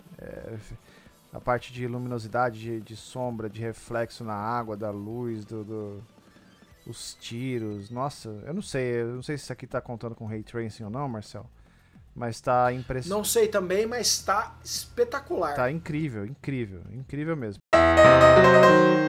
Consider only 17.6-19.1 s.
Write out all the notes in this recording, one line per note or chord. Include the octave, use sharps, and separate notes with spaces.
E2 E5
D#5
C3
D#5
F#3
C5
D#5
C5
D#3